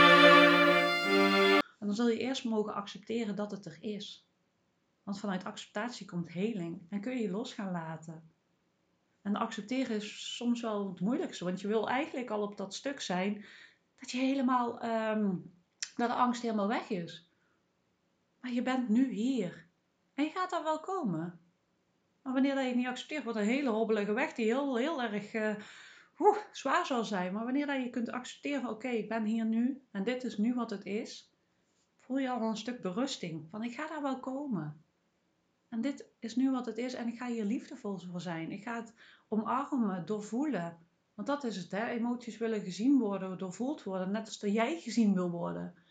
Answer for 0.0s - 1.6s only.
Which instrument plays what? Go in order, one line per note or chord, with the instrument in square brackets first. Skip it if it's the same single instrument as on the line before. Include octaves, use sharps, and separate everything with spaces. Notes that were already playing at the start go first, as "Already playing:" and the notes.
Already playing: [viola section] F3 D4 D5
F5
G3 D4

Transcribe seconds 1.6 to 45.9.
En dan zul je eerst mogen accepteren dat het er is. Want vanuit acceptatie komt heling en kun je je los gaan laten. En accepteren is soms wel het moeilijkste, want je wil eigenlijk al op dat stuk zijn dat je helemaal, um, dat de angst helemaal weg is. Maar je bent nu hier. En je gaat daar wel komen. Maar wanneer dat je niet accepteert, wordt een hele hobbelige weg die heel, heel erg uh, zwaar zal zijn. Maar wanneer dat je kunt accepteren oké, ik ben hier nu en dit is nu wat het is, voel je al een stuk berusting. Van ik ga daar wel komen. En dit is nu wat het is en ik ga hier liefdevol voor zijn. Ik ga het omarmen, doorvoelen. Want dat is het, hè? emoties willen gezien worden, doorvoeld worden. Net als dat jij gezien wil worden.